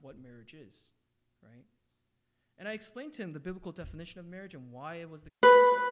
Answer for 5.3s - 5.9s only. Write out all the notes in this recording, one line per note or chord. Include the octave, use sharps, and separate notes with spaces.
B4